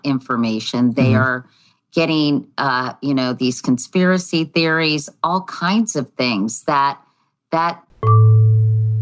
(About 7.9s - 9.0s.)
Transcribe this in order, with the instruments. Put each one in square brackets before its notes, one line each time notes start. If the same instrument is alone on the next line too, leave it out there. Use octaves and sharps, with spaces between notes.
[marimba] A2 D6